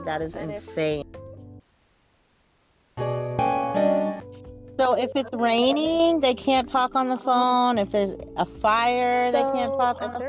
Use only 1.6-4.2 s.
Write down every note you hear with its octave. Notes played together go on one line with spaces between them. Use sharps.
B2 F#4 G#4 D5
A#3 C#4 A4 B4 G5 G#5
G3 C#4 D4 F#4 D5 D#5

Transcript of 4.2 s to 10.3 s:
So if it's raining, they can't talk on the phone. If there's a fire, so, they can't talk on the phone.